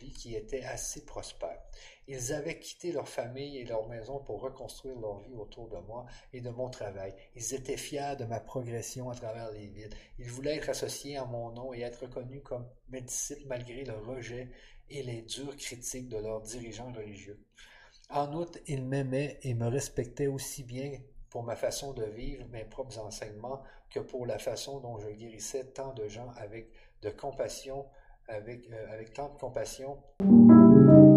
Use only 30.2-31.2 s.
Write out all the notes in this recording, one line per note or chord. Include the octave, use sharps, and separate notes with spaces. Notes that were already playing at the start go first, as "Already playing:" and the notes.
Already playing: G3
A#2
G3 E4
C#3
G3 D#4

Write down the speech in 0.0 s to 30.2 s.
vie qui était assez prospère. Ils avaient quitté leur famille et leur maison pour reconstruire leur vie autour de moi et de mon travail. Ils étaient fiers de ma progression à travers les villes. Ils voulaient être associés à mon nom et être reconnus comme mes disciples malgré le rejet et les dures critiques de leurs dirigeants religieux. En outre, ils m'aimaient et me respectaient aussi bien pour ma façon de vivre mes propres enseignements que pour la façon dont je guérissais tant de gens avec de compassion, avec, euh, tant de compassion